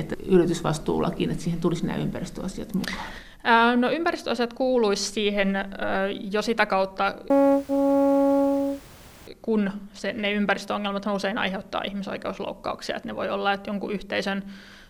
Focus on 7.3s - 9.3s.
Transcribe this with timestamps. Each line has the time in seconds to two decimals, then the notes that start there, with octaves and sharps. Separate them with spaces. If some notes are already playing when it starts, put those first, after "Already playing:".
Already playing: C#4
7.70 C#4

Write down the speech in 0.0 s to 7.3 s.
että yritysvastuulakin, että siihen tulisi nämä ympäristöasiat mukaan? No ympäristöasiat kuuluisi siihen jo sitä kautta,